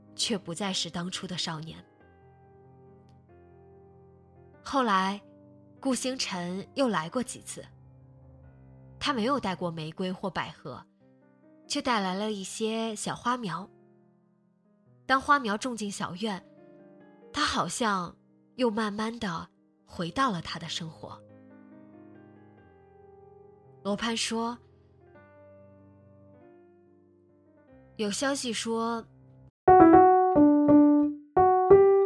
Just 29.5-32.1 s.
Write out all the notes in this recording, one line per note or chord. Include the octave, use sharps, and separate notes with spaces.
F#4
E4
F#4
D4
D4
F#4
G4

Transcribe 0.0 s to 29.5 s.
却不再是当初的少年。后来。顾星辰又来过几次。他没有带过玫瑰或百合，却带来了一些小花苗。当花苗种进小院，他好像又慢慢的回到了他的生活。罗攀说：“有消息说，